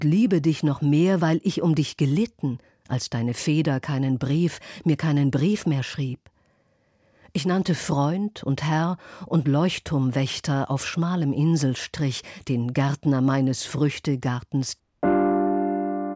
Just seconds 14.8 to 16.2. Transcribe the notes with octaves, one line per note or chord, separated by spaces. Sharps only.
G3 D4 F4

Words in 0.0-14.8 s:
liebe dich noch mehr, weil ich um dich gelitten, als deine Feder keinen Brief, mir keinen Brief mehr schrieb. Ich nannte Freund und Herr und Leuchtturmwächter auf schmalem Inselstrich den Gärtner meines Früchtegartens